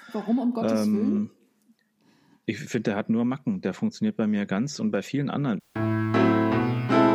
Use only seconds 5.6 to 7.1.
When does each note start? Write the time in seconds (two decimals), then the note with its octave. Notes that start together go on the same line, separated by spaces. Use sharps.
5.75 A2
6.14 F#3 A3 C4 E4
6.52 B2
6.89 G#3 C4 E4 A4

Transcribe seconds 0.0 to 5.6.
Warum um Gottes ähm, Willen? Ich finde, der hat nur Macken. Der funktioniert bei mir ganz und bei vielen anderen.